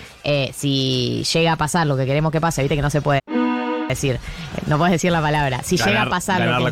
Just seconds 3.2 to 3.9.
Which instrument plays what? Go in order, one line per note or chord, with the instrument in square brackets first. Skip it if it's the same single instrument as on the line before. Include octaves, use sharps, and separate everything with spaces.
[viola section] B3 D#4